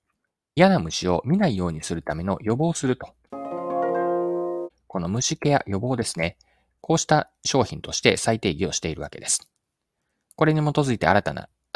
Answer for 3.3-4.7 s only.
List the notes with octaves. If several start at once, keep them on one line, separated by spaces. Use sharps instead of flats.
C#3 G#4
D#5
F3
F5
C#3 C#5
A#4
F3
C5